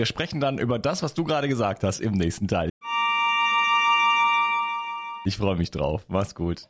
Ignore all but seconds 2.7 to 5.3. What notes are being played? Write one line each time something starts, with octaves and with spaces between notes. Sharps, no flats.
A#5 D6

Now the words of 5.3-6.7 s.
Ich freue mich drauf. Mach's gut.